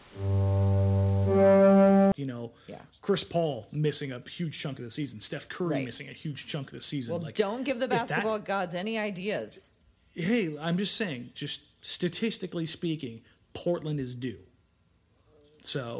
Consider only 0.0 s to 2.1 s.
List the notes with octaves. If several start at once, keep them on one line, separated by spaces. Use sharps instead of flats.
G2
G3